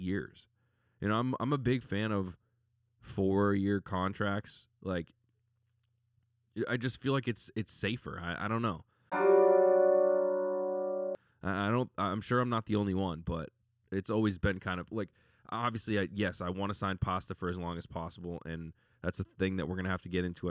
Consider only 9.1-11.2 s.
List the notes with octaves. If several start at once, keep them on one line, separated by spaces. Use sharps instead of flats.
F#3 G3 D4 F4